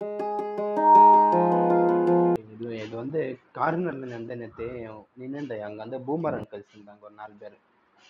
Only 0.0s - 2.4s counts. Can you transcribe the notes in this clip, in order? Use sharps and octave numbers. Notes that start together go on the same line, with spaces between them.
G#3
G#4
G#4
G#3
D#4
G#3
G#4
F3
B3
F4
B3
F3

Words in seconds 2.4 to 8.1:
இது வந்து கார்னர்ல நின்று நேற்று நின்று அங்க வந்து பூமர் அங்கிள்ஸ் இருந்தாங்க ஒரு நாலு பேர்.